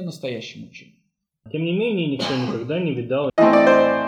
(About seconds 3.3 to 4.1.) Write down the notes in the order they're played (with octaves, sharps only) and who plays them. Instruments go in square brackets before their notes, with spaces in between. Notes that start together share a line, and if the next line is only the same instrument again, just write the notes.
[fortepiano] E3 A3 C4 D#5
D5
C5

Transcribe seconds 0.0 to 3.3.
настоящим учением. Тем не менее, никто никогда не видал